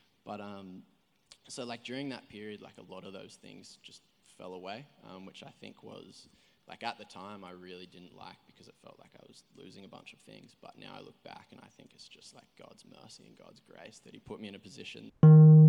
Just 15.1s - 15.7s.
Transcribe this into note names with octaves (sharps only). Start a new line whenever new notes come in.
D#3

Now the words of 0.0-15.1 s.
But um, so like during that period, like a lot of those things just fell away, um, which I think was like at the time I really didn't like because it felt like I was losing a bunch of things. But now I look back and I think it's just like God's mercy and God's grace that He put me in a position